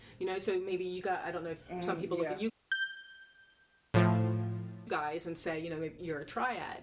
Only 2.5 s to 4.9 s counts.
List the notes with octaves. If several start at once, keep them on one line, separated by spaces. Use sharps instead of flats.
G6
A2 F3